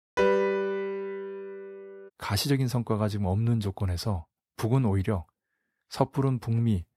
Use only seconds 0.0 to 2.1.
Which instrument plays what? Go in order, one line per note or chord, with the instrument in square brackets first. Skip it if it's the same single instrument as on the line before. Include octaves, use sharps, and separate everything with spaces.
[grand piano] G3 B4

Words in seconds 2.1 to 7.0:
가시적인 성과가 지금 없는 조건에서 북은 오히려 섣부른 북미